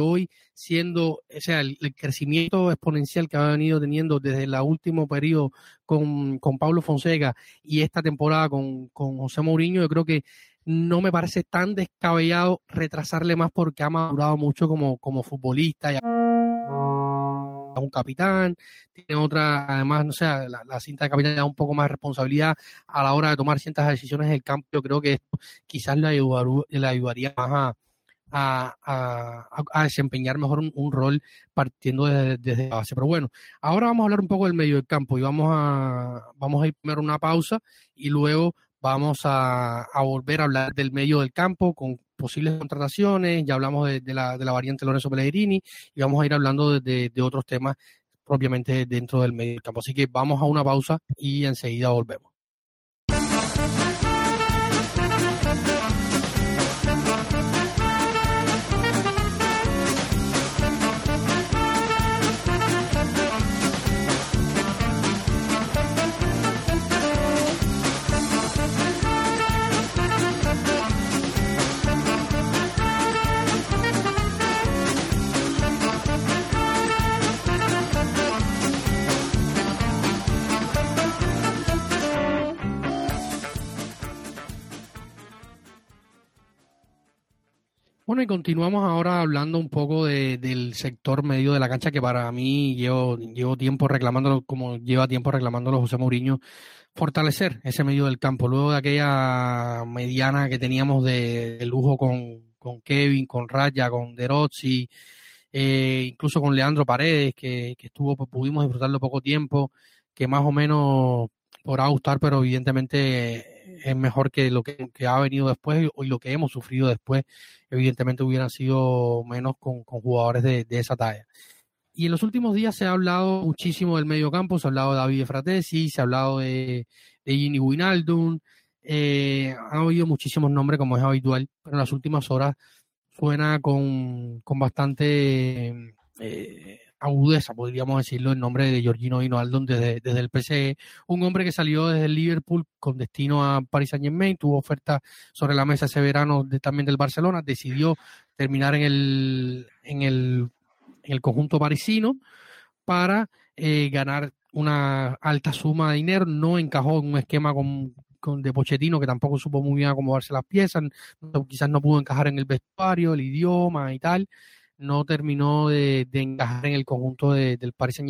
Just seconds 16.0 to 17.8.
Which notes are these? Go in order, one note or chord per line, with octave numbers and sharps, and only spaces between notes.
A#3
C#3